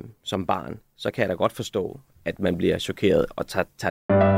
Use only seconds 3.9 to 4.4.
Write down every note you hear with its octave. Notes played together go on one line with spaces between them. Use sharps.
G2 D5
E5